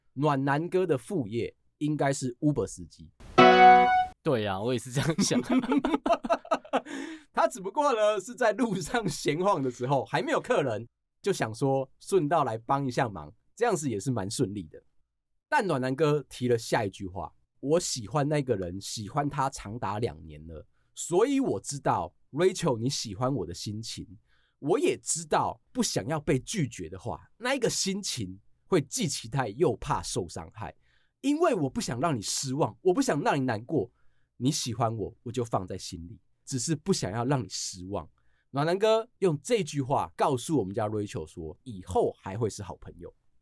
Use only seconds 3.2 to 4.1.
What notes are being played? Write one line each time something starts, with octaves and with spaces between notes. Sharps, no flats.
F#3 B3 F#4 E5
F#5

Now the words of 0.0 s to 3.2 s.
暖男哥的副业应该是 Uber 司机。